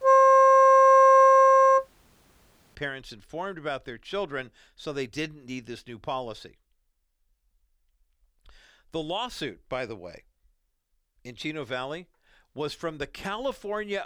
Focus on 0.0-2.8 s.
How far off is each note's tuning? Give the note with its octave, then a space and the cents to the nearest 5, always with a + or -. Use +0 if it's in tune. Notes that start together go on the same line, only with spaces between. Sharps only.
C5 +35